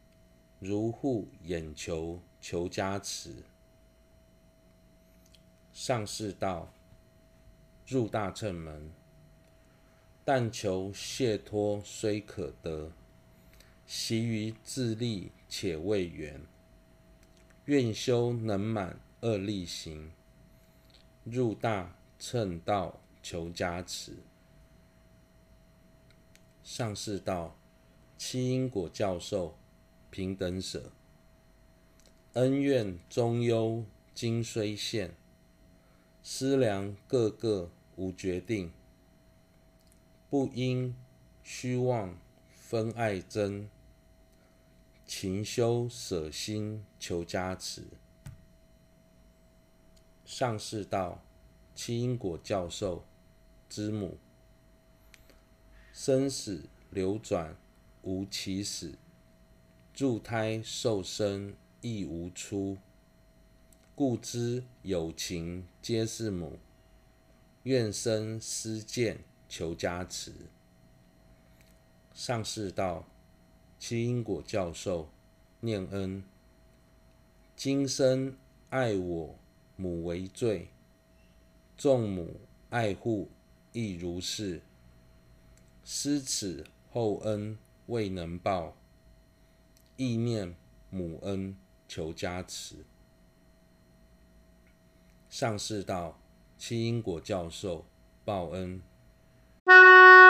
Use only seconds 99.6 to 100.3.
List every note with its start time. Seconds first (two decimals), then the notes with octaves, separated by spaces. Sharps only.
99.69 F#4
99.84 F#4